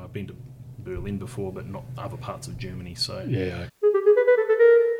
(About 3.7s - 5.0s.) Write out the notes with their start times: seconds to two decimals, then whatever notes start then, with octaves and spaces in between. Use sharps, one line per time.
3.83 G#4
3.94 G4
4.06 G#4
4.17 B4
4.27 B4
4.38 A4
4.49 A4
4.59 A#4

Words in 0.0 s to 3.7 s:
I've been to Berlin before, but not other parts of Germany. So Yeah.